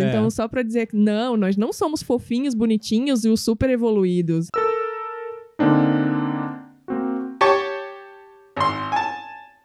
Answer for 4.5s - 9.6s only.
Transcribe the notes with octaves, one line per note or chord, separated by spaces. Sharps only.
A4 A#4 E6
D3 A#3 C4 D4 D#4
A#3 C4 F#4
G4 C#5 A5 C#6
G#1 C6
G#5 A5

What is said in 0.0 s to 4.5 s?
É. Então, só pra dizer que não, nós não somos fofinhos, bonitinhos e os super evoluídos.